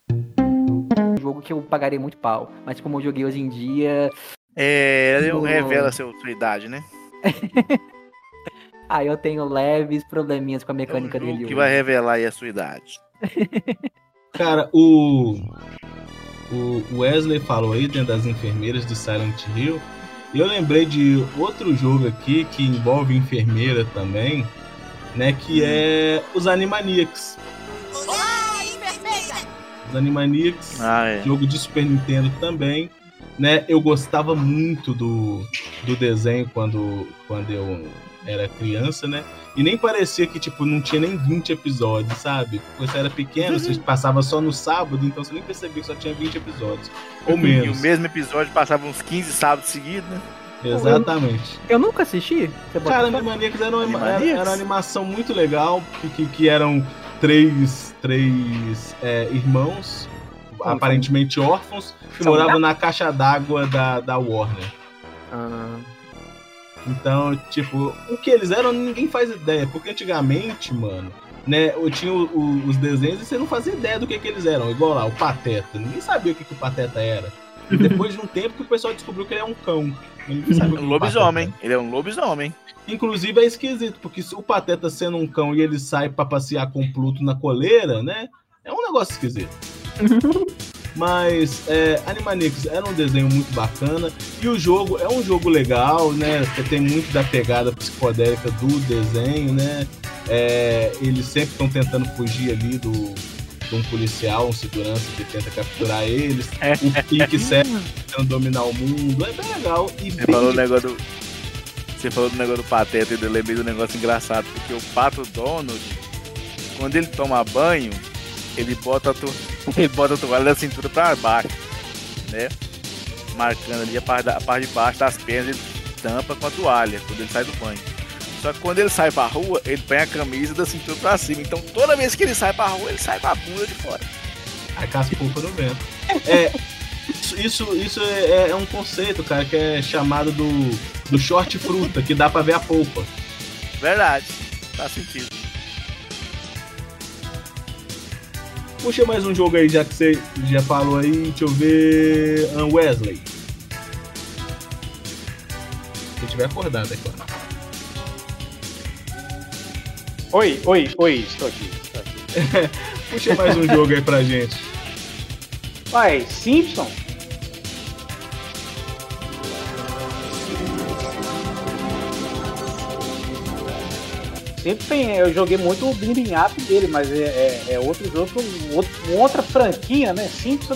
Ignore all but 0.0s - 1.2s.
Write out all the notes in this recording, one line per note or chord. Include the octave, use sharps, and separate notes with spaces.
A#2
C2 C4
A#2
A#3
G#3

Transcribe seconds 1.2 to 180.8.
jogo que eu pagaria muito pau. Mas como eu joguei hoje em dia, É, não revela seu, sua idade, né? ah, eu tenho leves probleminhas com a É mecânica jogo dele. que hoje. vai revelar aí a sua idade. Cara, o, o Wesley falou aí dentro das enfermeiras do Silent Hill. E eu lembrei de outro jogo aqui que envolve enfermeira também, né? Que é os Animaniacs. Os Animaniacs, Ah, é. jogo de Super Nintendo também, né? Eu gostava muito do, do desenho quando, quando eu era criança, né? E nem parecia que, tipo, não tinha nem 20 episódios, sabe? Porque você era pequeno, você passava só no sábado, então você nem percebia que só tinha 20 episódios. Ou E o menos. mesmo episódio passava uns 15 sábados seguidos, né? Exatamente. Eu nunca assisti. Cara? Animaniacs era uma, era, Animaniacs? era uma animação muito legal, que, que, eram três, três é, irmãos, aparentemente órfãos, que São moravam na caixa d'água da, da Warner. Ah, Então, tipo, o que eles eram, ninguém faz ideia. Porque antigamente, mano, né, eu tinha o- o- os desenhos e você não fazia ideia do que, que eles eram. Igual lá, o Pateta. Ninguém sabia o que, que o Pateta era. E depois de um tempo que o pessoal descobriu que ele é um cão. Que Um lobisomem. Ele é um lobisomem. Inclusive é esquisito, porque se o Pateta sendo um cão e ele sai pra passear com o Pluto na coleira, né? É um negócio esquisito. Mas é, Animaniacs era um desenho muito bacana e o jogo é um jogo legal, né? Tem muito da pegada psicodélica do desenho, né? É, eles sempre estão tentando fugir ali do, de um policial, um segurança que tenta capturar eles. O Pink serve tentando dominar o mundo. É bem legal. E Você bem falou, do negócio do, você falou do negócio do pateta e eu lembrei do negócio engraçado, porque o pato Donald, quando ele toma banho, ele bota a, to... ele bota a toalha da cintura pra baixo, né? Marcando ali a parte, da- a parte de baixo das pernas, ele tampa com a toalha quando ele sai do banho. Só que quando ele sai pra rua, ele põe a camisa da cintura pra cima. Então toda vez que ele sai pra rua, ele sai com a bunda de fora. A cascupa no vento. É, isso, isso, isso é, é um conceito, cara, que é chamado do, do short fruta, que dá pra ver a polpa. Verdade, faz sentido. Puxa mais um jogo aí, já que você já falou aí. Deixa eu ver. ah, Wesley. Se eu tiver acordado, é claro. Oi, oi, oi, estou aqui. Estou aqui. Puxa mais um jogo aí pra gente. Vai, Simpson. Sempre tem, eu joguei muito o Binding Up dele, mas é, é- é outro jogo, outro- outra franquia, né? Simpson